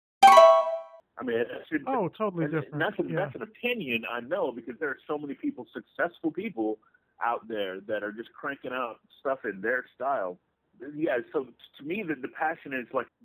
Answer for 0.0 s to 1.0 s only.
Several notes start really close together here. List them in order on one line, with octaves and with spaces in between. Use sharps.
G5 C#6 B5 E5